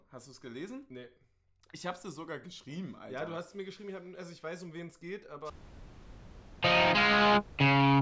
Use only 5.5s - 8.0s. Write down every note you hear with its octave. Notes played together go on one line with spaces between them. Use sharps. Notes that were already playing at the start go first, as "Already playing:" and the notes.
F3 D#4
G#3 F4
C#3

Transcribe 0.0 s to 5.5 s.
Hast du es gelesen? Nee. Ich habe es dir sogar geschrieben, Alter. Ja, du hast mir geschrieben, ich hab, also ich weiß, um wen es geht, aber